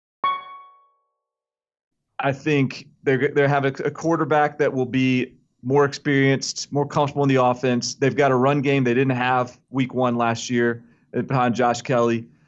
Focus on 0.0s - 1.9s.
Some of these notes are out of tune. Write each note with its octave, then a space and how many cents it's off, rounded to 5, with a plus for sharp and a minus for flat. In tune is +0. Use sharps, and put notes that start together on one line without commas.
C#6 +5